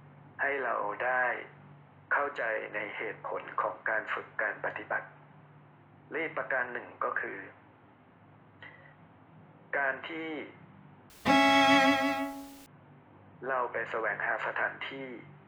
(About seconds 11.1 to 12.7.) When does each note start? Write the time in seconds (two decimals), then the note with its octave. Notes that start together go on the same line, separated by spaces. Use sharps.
11.26 C#4 E5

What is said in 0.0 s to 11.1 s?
ให้เราได้เข้าใจในเหตุผลของการฝึกการปฏิบัติและอีประการหนึ่งก็คือการที่